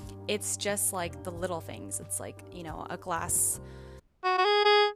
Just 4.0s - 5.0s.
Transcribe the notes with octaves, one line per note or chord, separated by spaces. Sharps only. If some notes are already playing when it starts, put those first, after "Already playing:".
F#4
F#4
G#4
G#4